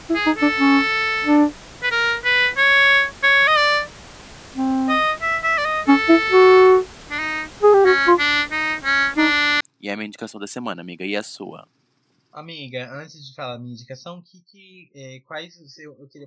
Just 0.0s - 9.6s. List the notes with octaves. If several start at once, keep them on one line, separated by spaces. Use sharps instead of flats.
E4
G#4
D#4
D4 A4
C#4
D4
B4
A#4
B4
C#5
C#5
D#5
D5
C4
D#5
E5
E5
D5
D#5
C#4 A4
E4
F#4
D4
D#4
G#4
G4
C#4 F#4
F4
D4
D#4
C#4
D4 D#4